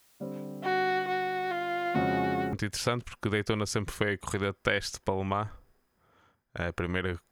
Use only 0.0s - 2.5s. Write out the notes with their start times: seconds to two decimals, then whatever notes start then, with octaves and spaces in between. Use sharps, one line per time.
0.20 D3 G3 C4
0.63 F#4
1.08 F#4
1.51 F4
1.94 F2 C#3 F3 G#3 C#4 F#4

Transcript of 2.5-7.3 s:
muito interessante porque Daytona sempre foi a corrida de teste para Le Mans, a primeira